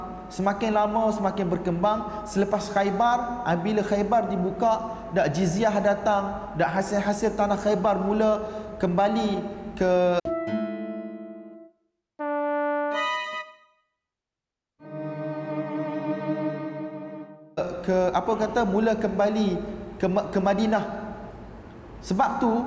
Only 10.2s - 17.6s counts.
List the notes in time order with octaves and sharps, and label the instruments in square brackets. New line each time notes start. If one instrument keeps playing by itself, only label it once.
[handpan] E4 F4 E5
[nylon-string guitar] G#3 A3 D#4
[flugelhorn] D4
[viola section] D#5 B5
[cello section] D3 D#3 G3 D#4